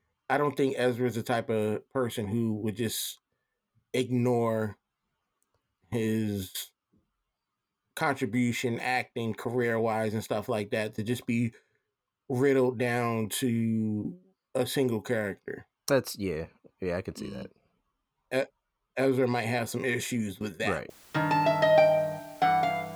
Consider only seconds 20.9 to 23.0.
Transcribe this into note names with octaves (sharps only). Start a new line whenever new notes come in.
G2 D#3
A5
E5
D#5
G5
G2 E3 F#5
F5